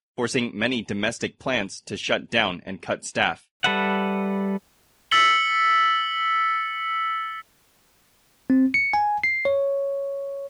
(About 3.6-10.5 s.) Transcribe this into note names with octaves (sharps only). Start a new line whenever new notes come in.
G3 A4 B4 E5 F#5
E6 A6 B6 C#7 F#7 G7
C4
C#7
G#5
C7
C#5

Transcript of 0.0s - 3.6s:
forcing many domestic plants to shut down and cut staff.